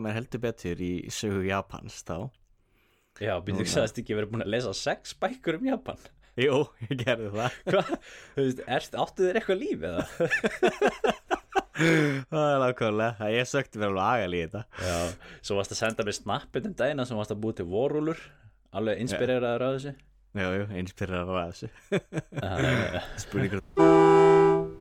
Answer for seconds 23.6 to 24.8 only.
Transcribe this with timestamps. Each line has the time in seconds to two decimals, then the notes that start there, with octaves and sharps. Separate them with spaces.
23.78 E3 G4